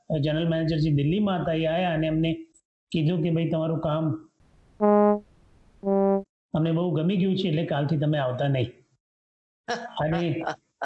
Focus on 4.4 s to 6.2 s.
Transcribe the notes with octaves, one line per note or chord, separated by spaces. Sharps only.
G#3
G3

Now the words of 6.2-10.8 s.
અમને બહુ ગમી ગયું છે એટલે કાલથી તમે આવતા નહીં. અને